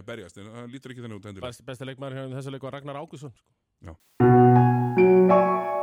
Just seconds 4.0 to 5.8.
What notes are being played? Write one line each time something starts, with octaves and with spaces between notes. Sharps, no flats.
B2
G#5
F#3 D7
D5 E5 G#5 C#6